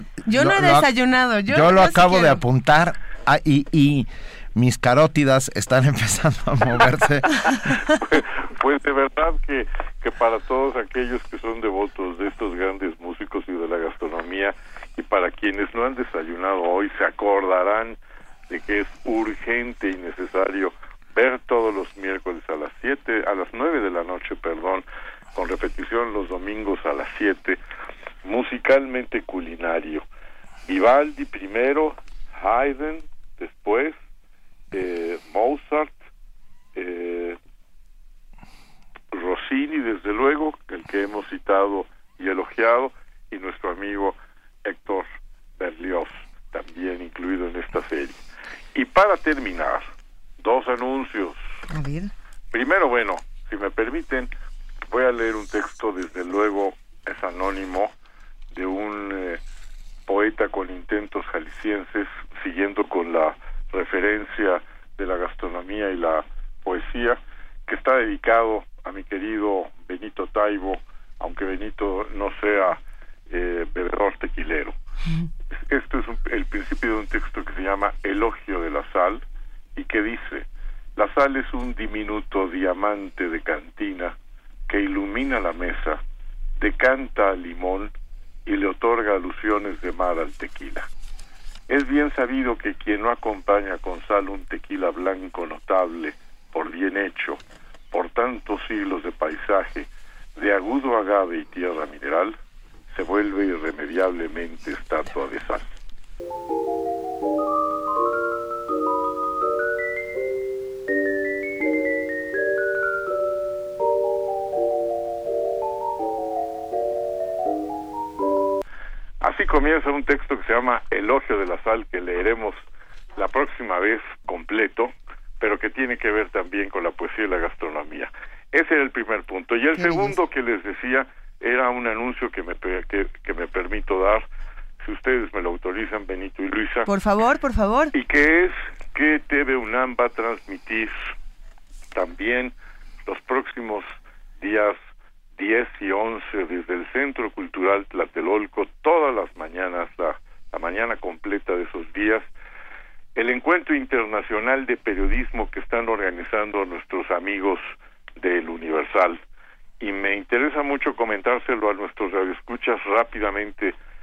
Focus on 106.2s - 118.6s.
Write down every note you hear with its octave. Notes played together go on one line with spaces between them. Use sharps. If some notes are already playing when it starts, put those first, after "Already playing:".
Already playing: F4 G#4 C5
A5
E4 G4 A#4 G#5
F5
F5
F#5
D#4 G#4 B4 D5 G#5
D#6
D6
D#6
C6
F4 A#4 D5 C#6
E6
F6
E6
E6
D#4 F#4 A#4 C#5 D#6
B5
D#6
D#6
F#4 A#4 D5 E6
F#6
B6
C7
G4 C5
D4 G4 B4 D5 A#6
A6
B6
C#7
D#4 F#4 A#4 C#5 C7
C7
B6
A#6
G4 A#4 D5 G#6
F#6
F#6
F6
F#4 B4 D5 E6
G4 A#4 D5 A#5
G#5
G5
F4 A#4 D5 F#5
F#5
F5
F5
G4 A#4 D5 E5
F5
A5
A#5
E4 A4 C#5 G5
F#5
F#5
F5
F#5
F#4 A#4 D5 F5
E5
E5
F#5
D#4 G#4 B4 F5
G#5
A#5
D4 G4 B4 D5 B5
B5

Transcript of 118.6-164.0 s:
Así comienza un texto que se llama Elogio de la Sal, que leeremos la próxima vez completo, pero que tiene que ver también con la poesía y la gastronomía. Ese era el primer punto. Y el segundo que les decía era un anuncio que me, que, que me permito dar, si ustedes me lo autorizan, Benito y Luisa. Por favor, por favor. Y que es que TV UNAM va a transmitir también los próximos días 10 y 11 desde el Centro Cultural Tlatelolco todas las mañanas, la, mañana completa de esos días, el encuentro internacional de periodismo que están organizando nuestros amigos del Universal. Y me interesa mucho comentárselo a nuestros radioescuchas rápidamente